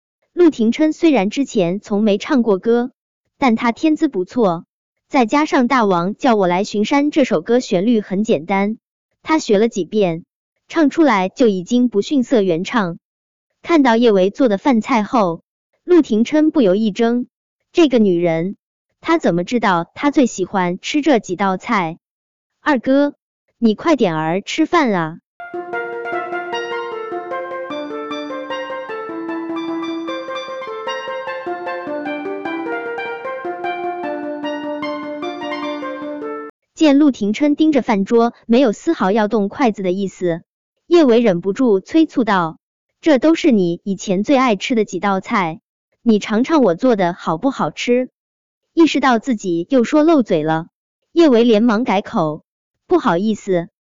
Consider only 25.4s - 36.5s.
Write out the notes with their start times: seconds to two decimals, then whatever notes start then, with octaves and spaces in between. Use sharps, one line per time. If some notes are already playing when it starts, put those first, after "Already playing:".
Already playing: F5
25.54 F4
25.73 A#4 F5
25.93 A#4
26.05 F5
26.12 F4 E5
26.32 F4 F5
26.53 A#4 A#5
26.71 A#4 C6
26.92 A4
27.12 F4
27.31 C5
27.51 C5
27.70 D4 D6
27.90 A4
28.11 D4 D6
28.30 C5
28.50 C5 A#5
28.70 C5
28.89 A4 A5
29.09 E4
29.28 E4 A5
29.49 E4
29.56 D6
29.68 E4
29.82 D6
29.88 E4
30.08 C5 D6
30.28 C5
30.35 D6
30.48 C5
30.62 C6
30.67 A4
30.87 C5 A#5
31.08 C5
31.27 C5 A5
31.46 F4
31.66 C5 A5
31.87 D4
32.05 D4 G5
32.25 G4
32.45 E4 G5
32.66 A#4
32.72 F5
32.86 A#4
32.98 G5
33.05 A#4
33.25 C5
33.45 F4
33.64 F4 G5
33.84 F4
34.03 D4 A5
34.23 D4
34.43 D4 A#5
34.63 D4
34.82 D4 C6
35.03 D4
35.22 F4 D6
35.41 D4 A#5
35.52 C6
35.62 D4 D6
35.82 C5
36.02 D4
36.22 A4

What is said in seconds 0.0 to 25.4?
陆廷琛虽然之前从没唱过歌，但他天资不错，再加上大王叫我来巡山这首歌旋律很简单。他学了几遍，唱出来就已经不逊色原唱。看到叶维做的饭菜后，陆廷琛不由一怔：这个女人，她怎么知道他最喜欢吃这几道菜？二哥，你快点儿吃饭啊！